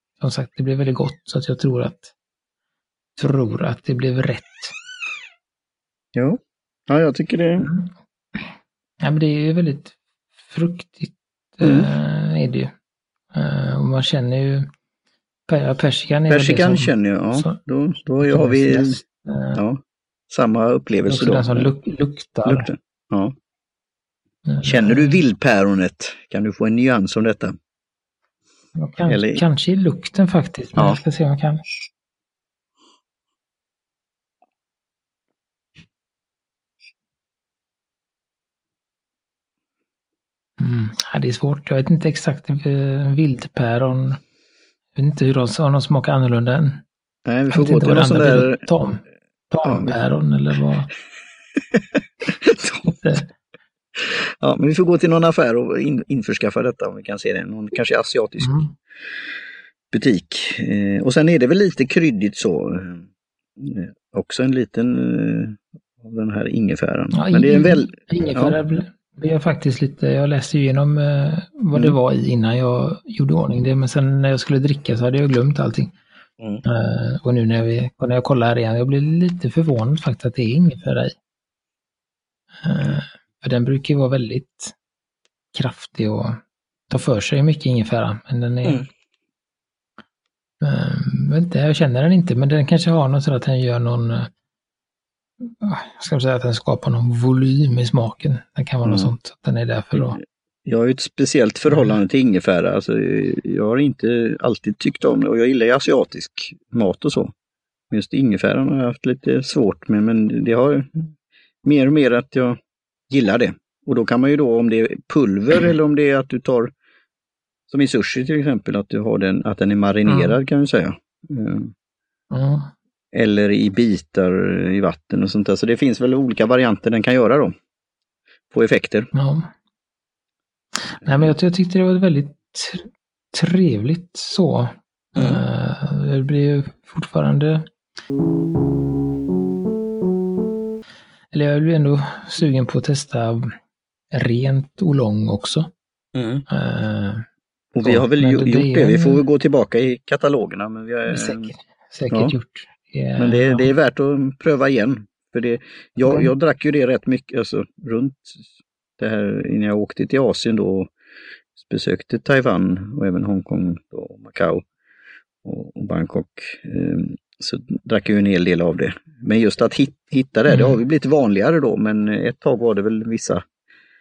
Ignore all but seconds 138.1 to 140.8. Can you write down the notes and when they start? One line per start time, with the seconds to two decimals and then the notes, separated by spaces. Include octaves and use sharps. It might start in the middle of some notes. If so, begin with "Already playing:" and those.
Already playing: C#3
138.19 E3
138.55 C#2
138.92 C#3
139.28 F#3
139.65 A3
140.01 F#3
140.37 A3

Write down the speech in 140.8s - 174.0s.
eller jag blir ändå sugen på att testa rent olong också. Mm. Uh, och vi har väl gjort det, det, vi får väl gå tillbaka i katalogerna. Men vi har, säkert säkert ja. gjort. Yeah, men det, det, är värt att pröva igen. För det, jag, mm. jag drack ju det rätt mycket, alltså runt det här innan jag åkte till Asien då besökte Taiwan och även Hongkong och Macao och Bangkok. Ehm, så drack jag en hel del av det. Men just att hitta det, mm. det har vi blivit vanligare då, men ett tag var det väl vissa